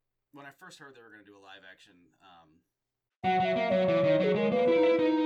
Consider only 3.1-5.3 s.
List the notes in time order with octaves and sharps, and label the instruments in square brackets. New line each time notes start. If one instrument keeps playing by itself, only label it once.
[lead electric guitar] F#3 [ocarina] F#5
[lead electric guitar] F#3
[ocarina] E5
[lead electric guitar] A#3
[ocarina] E5
[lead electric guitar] F#3 [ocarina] C#5
[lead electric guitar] E3
D#3
[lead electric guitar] F#3 [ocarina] G#4
[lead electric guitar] G#3 [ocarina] A#4
[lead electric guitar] A#3 [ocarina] B4
[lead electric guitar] E4
D#4
E4
D#4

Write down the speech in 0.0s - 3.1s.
When I first heard they were going to do a live action um,